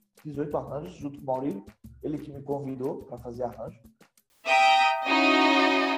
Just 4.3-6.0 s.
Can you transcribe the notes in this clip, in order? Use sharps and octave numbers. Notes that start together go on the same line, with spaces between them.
E5 G5 A#5 D#6
C#4 D#4 E4 F#4 D#5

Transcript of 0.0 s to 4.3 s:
fiz oito arranjos junto com o Maurício, ele que me convidou para fazer arranjo.